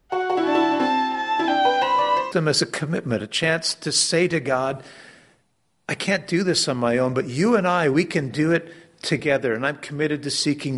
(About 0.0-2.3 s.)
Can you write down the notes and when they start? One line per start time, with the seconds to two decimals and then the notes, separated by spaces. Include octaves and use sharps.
0.12 F#4 F#5
0.30 F#4
0.37 E4
0.46 D4 A5
0.55 E4
0.71 D4
0.80 C4 A5
1.14 A5
1.39 E4
1.48 D4 G5
1.65 B4
1.81 C5 B5
1.99 D5
2.16 C5